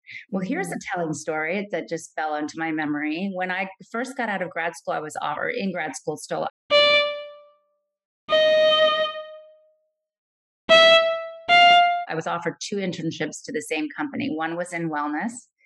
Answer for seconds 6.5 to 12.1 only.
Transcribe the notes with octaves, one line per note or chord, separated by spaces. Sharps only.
D5
D#5
E5
F5